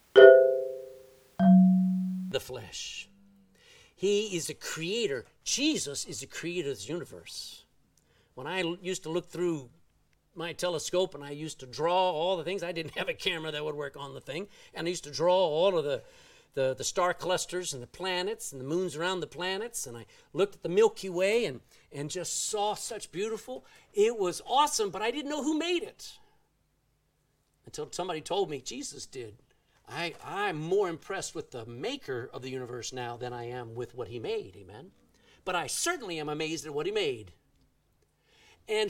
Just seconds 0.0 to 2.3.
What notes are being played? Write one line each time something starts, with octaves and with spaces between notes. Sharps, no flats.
G4 G#4 B4 C5 E5
F#3